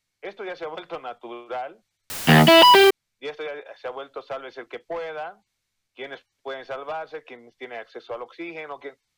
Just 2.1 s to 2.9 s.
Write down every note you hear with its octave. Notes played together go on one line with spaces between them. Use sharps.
D#2
E4
B5
G4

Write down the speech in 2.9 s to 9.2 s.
y esto ya se ha vuelto salve el que pueda. quiénes pueden salvarse, quiénes tienen acceso al oxígeno, quién...